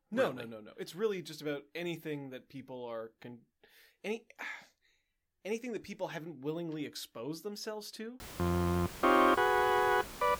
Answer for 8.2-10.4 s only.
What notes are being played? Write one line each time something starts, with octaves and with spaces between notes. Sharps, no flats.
F2
C4 D#4 F4 G4 C#5
F#4 G#4 B4
B4 D5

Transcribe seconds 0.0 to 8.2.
No, really. no, no, no. It's really just about anything that people are con- any anything that people haven't willingly exposed themselves to.